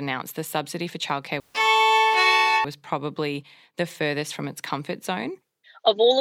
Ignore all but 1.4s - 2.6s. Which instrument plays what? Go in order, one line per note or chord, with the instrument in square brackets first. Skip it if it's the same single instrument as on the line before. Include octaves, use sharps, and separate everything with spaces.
[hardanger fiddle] A4 C#6
F#4 A5